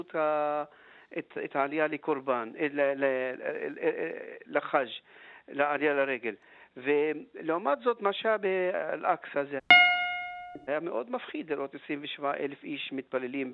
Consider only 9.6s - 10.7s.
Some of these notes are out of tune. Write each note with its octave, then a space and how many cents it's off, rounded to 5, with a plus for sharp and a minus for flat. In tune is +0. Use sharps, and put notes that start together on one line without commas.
F5 +40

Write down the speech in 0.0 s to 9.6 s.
את, את... את העלייה לקורבן, אה, אה, לחאג', לעלייה לרגל. ולעומת זאת, מה שהיה באל-אקצא זה